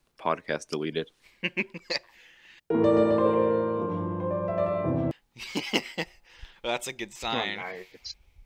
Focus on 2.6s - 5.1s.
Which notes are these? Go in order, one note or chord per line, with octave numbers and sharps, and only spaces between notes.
A2 E3 A#4
D5
D5
D5
C5
A#4
C5
G2 F3
C5
D5
E5
D5
E5
E2 C3 E3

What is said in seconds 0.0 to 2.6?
the podcast deleted.